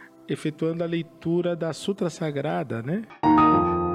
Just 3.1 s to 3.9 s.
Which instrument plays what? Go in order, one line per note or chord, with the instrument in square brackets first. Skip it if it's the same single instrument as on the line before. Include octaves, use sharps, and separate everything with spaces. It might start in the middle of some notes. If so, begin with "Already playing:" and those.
[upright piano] D#2 D#3 A#5
D#6
F2 F3